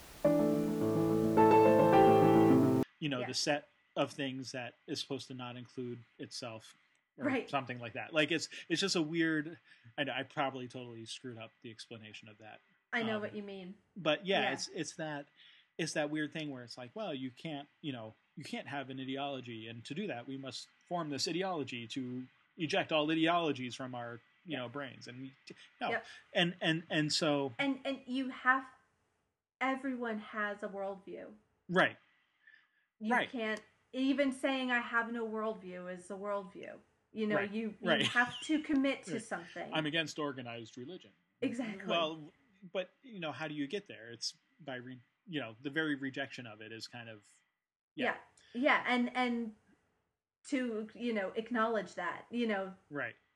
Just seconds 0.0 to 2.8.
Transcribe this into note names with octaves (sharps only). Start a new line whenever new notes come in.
E3 D4 D5
A3
E3
A3
A2
E3
A3
A2
A2 A4 A5
A3 A4 A5
A3 C5
E3 C5
A2 G4 G5
A2
E3
A2
C3
C3